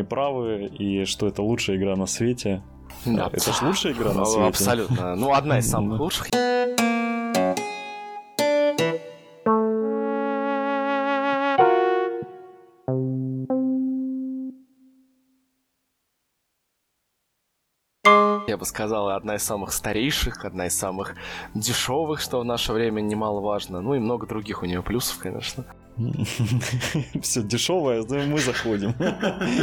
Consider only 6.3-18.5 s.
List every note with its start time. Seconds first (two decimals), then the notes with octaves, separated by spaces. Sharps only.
6.33 B3
6.78 A#3
7.35 F#2
7.57 G#4
8.39 D4
8.78 E3
9.46 A3
9.83 C#4
11.58 F4 F#4 A#4 F#5
12.88 C3
13.50 C4
18.05 G#3 C6 D6 C7